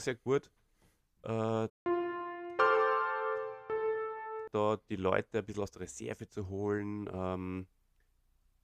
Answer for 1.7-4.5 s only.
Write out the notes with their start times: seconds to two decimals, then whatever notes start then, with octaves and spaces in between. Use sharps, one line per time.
1.86 F4
2.59 A4 C5 G5 C6 D6 F6
3.70 A4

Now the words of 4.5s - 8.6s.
da die Leute ein bisschen aus der Reserve zu holen, ähm,